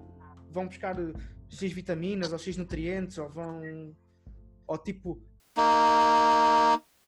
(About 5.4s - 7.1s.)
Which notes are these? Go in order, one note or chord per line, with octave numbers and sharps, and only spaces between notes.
A#3 D#4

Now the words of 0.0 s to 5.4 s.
vão buscar X vitaminas, ou X nutrientes, ou vão, ou tipo,